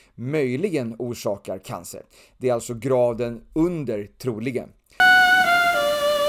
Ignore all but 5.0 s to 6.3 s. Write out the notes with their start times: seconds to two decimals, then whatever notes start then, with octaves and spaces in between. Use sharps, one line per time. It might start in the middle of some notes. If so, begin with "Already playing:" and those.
Already playing: F#5
5.47 F5
5.77 D5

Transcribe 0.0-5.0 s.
möjligen orsakar cancer. Det är alltså graden under troligen.